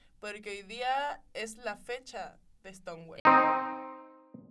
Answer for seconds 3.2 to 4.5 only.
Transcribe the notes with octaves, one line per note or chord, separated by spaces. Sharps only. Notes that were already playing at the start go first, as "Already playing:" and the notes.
C4 D#4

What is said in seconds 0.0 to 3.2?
Porque hoy día es la fecha de Stonewall.